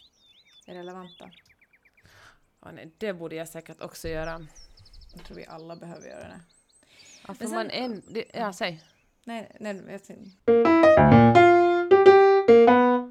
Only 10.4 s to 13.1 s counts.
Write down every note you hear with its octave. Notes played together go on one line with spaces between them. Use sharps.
A#3
E4
D#5
D2
A#2
F4
G4
G4
A#3
B3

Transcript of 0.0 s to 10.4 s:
är relevanta. Ja, nej, det borde jag säkert också göra. Jag tror vi alla behöver göra det. Ja, för sen, man en, det, ja, säg. Nej, nej, jag,